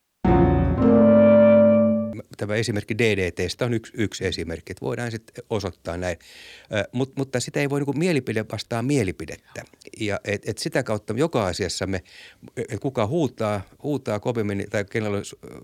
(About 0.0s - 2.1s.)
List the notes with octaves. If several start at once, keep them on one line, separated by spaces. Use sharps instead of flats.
A#1 E2 C#3 F3 F#3
G#2 A3 A#3 C4 D5